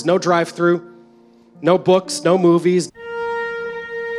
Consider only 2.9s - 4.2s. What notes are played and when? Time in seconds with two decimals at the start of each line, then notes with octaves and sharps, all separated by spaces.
2.99 A#4
3.69 A#4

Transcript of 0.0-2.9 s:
no drive through, no books, no movies,